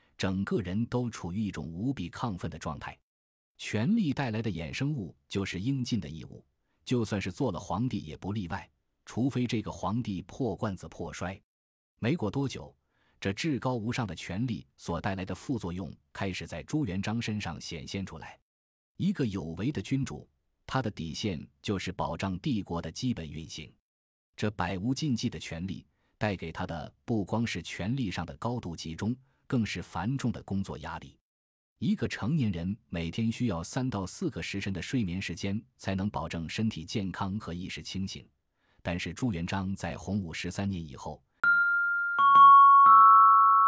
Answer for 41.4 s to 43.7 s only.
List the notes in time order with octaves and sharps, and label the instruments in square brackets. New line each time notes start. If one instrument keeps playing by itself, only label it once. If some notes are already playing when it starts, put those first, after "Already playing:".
[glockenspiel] F6
C#6
C#6
E6